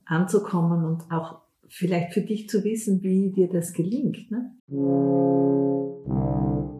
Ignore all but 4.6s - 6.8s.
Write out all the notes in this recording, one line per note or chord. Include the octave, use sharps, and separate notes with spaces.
C#3 F3
C2 D3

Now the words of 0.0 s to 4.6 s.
anzukommen und auch vielleicht für dich zu wissen, wie dir das gelingt, ne?